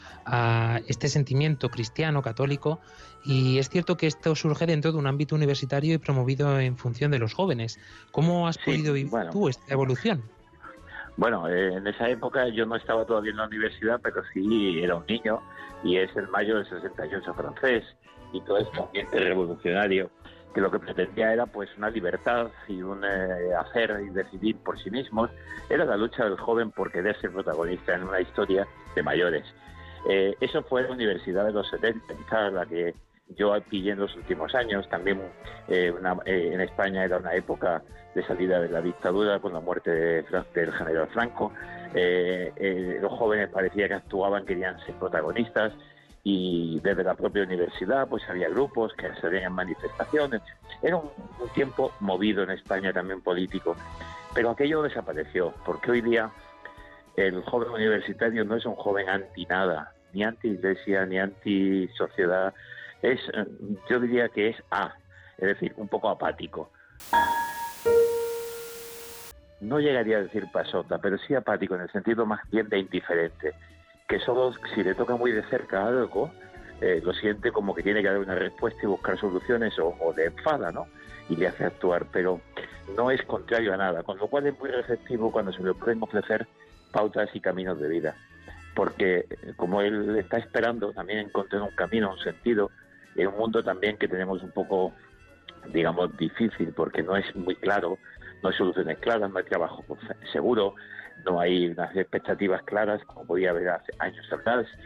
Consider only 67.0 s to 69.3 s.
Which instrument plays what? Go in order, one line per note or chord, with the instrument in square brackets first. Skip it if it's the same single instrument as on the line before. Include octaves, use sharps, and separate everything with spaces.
[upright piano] A#5 G#6
A#4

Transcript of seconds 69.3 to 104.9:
No llegaría a decir pasota, pero sí apático en el sentido más bien de indiferente, que solo si le toca muy de cerca algo, eh, lo siente como que tiene que dar una respuesta y buscar soluciones o, o le enfada, ¿no? Y le hace actuar, pero no es contrario a nada, con lo cual es muy receptivo cuando se le pueden ofrecer pautas y caminos de vida. Porque eh, como él está esperando también encontrar un camino, un sentido, en un mundo también que tenemos un poco, digamos, difícil, porque no es muy claro, no hay soluciones claras, no hay trabajo seguro, no hay unas expectativas claras como podía haber hace años atrás.